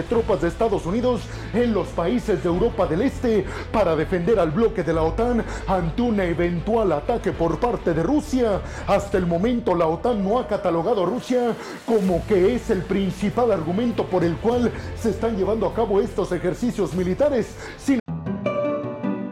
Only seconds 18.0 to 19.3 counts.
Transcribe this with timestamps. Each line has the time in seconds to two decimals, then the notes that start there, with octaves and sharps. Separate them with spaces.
18.08 E2
18.26 B2 G3
18.46 B2 D5
18.65 A3 D4
18.83 B2
19.03 G3 B3 D4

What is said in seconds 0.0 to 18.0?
tropas de Estados Unidos en los países de Europa del Este para defender al bloque de la OTAN ante un eventual ataque por parte de Rusia. Hasta el momento la OTAN no ha catalogado a Rusia como que es el principal argumento por el cual se están llevando a cabo estos ejercicios ejercicios militares. Sin